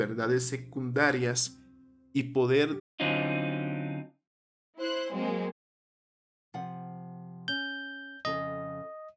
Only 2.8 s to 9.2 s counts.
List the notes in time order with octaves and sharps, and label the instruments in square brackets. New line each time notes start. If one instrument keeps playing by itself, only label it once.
[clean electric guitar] D3 F#3 C4 C#4 D#4 F4
[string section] E4 C5 F#6
F#3 G#3 A#3 C4
[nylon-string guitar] C3 F3 F#5
[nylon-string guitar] C#4 [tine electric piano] G6
[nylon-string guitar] F2 C#3 A4 [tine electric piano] D#5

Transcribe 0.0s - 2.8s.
verdades secundarias y poder